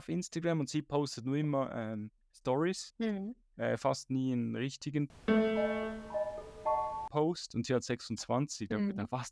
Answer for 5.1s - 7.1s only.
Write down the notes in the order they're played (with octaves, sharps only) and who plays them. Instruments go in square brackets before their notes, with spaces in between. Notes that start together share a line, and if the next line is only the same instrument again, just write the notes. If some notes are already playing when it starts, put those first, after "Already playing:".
[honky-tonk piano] A3 [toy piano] A4
[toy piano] D#5 G#5 B5
A4
D#5 G#5 B5
A4
D#5 F#5 A5 C#6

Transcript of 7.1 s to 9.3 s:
Post und sie hat 26. Da mhm. gedacht, was,